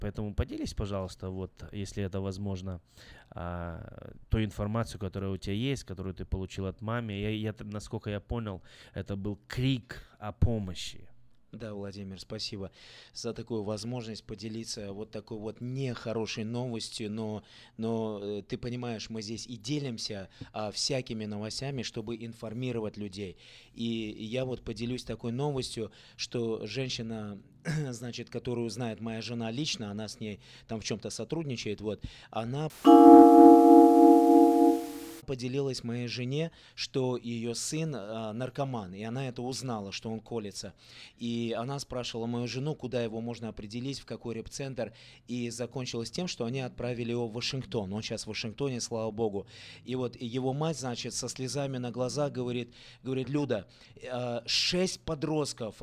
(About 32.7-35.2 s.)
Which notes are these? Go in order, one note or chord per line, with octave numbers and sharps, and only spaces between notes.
C#4 D4 E4 A#4 F5 G#5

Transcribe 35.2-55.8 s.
поделилась моей жене, что ее сын э, наркоман, и она это узнала, что он колется. И она спрашивала мою жену, куда его можно определить, в какой репцентр, и закончилось тем, что они отправили его в Вашингтон. Он сейчас в Вашингтоне, слава богу. И вот его мать, значит, со слезами на глазах говорит, говорит, Люда, э, шесть подростков